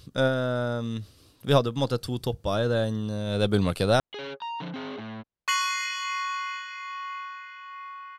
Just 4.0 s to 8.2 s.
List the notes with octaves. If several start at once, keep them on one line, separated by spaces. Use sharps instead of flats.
G#4 C#5
A#5
D3 F3
C4 G#4
A2
C#6 F#6 A#6 C7 D#7 F#7